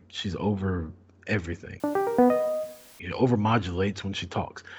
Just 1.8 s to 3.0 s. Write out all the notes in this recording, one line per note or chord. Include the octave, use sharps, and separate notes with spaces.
D4
G4
A#4
B3
D#5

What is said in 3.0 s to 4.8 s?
It overmodulates when she talks.